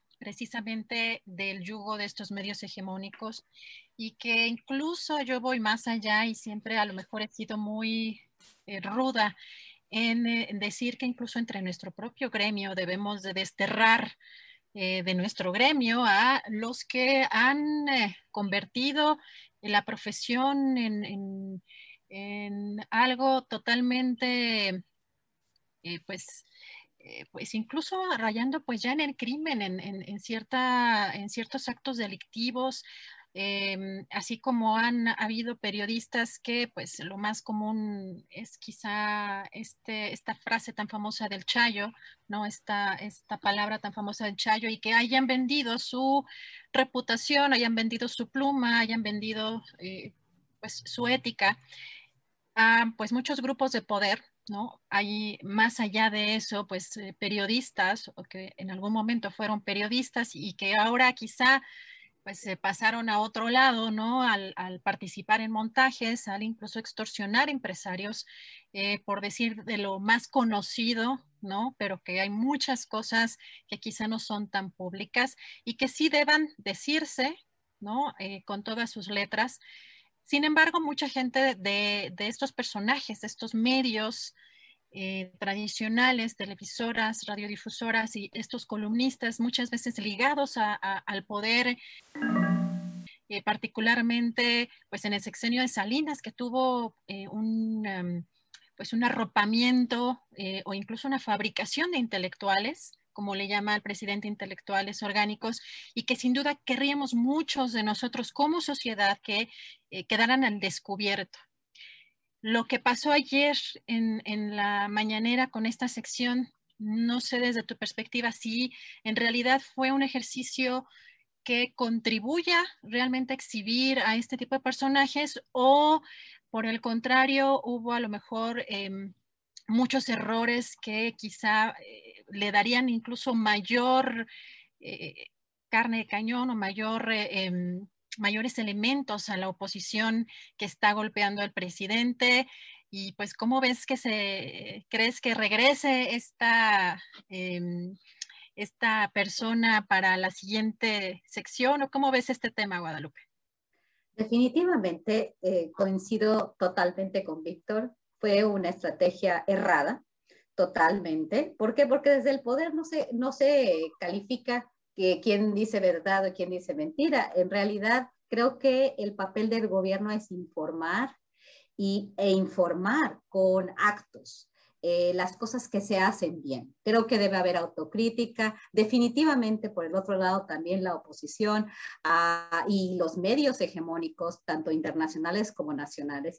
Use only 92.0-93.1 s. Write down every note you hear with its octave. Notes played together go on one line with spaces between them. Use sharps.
D4
A#3
F#3
F3
A#3